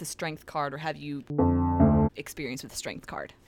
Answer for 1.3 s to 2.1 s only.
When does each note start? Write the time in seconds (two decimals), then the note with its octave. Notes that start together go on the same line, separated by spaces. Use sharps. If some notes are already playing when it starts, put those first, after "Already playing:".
Already playing: D3
1.38 F2
1.80 D2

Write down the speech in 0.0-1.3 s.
the strength card, or have you